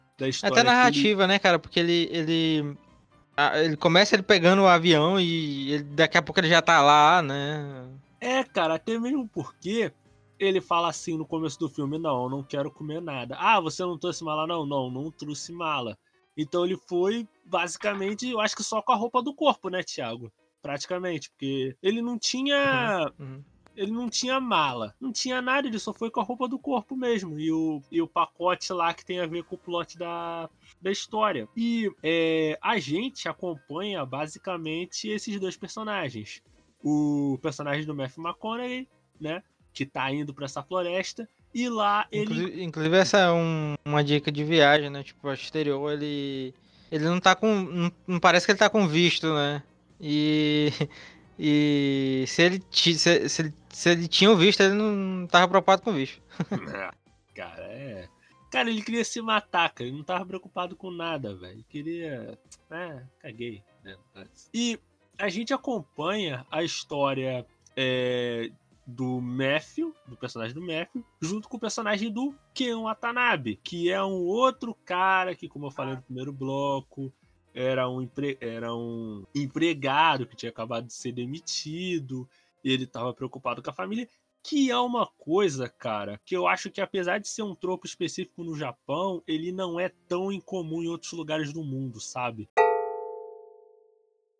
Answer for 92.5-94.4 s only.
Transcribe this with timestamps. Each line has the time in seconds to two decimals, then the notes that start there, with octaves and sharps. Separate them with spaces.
92.57 G#4 A4 B4 F5 G5 A5